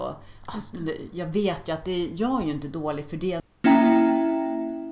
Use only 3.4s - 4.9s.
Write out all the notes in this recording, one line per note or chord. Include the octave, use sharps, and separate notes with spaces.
A#3 C#4 E4 E5 G5 A#5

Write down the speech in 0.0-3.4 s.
Och, alltså, jag vet ju att det, jag är ju inte dålig för det.